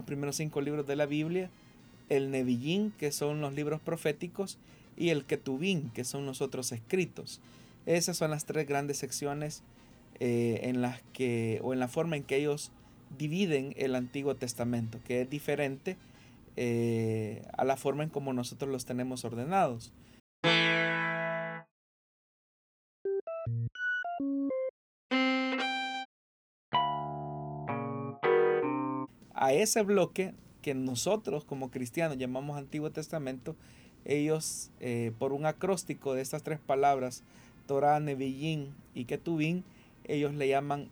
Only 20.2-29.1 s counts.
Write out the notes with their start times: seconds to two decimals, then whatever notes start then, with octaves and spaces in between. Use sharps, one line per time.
20.44 E3 A3
23.05 G4
23.27 E5
23.46 A#2
23.75 F#6
24.04 F5
24.20 C#4
24.50 C5
25.11 C4
25.60 G5
26.73 D2 F5 B5
27.69 A#2 C#3
28.24 D#3 G3 B3 F#4 G#4 A#4
28.63 C3 D4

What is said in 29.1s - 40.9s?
A ese bloque que nosotros como cristianos llamamos Antiguo Testamento, ellos eh, por un acróstico de estas tres palabras, Torah, Nebillín y Ketubín, ellos le llaman